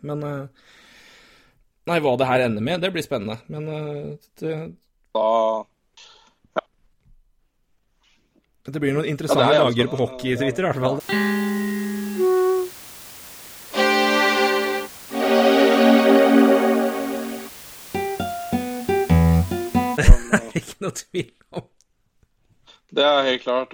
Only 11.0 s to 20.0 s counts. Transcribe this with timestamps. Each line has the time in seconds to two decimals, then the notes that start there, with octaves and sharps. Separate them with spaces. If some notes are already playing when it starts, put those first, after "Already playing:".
11.09 G#3 G4
12.17 F#4
13.75 A3 D4 G4 C5
15.08 A#3 C#4 G4 C#5 D#5 F#5
17.94 G4
18.20 F5
18.52 B3
18.89 G4
19.09 E2
19.51 F4
19.75 B3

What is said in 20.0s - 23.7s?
Det er ikke noe tvil om. Det er helt klart.